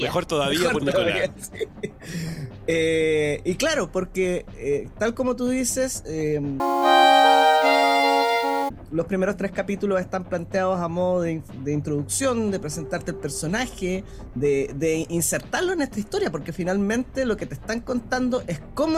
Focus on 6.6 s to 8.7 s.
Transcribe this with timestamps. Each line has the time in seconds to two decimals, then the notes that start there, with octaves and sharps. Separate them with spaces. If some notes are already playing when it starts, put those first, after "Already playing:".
Already playing: C#4 F4
6.84 D#5 G5
7.24 A#4
7.63 C#4 F5
8.03 A#4
8.43 C#4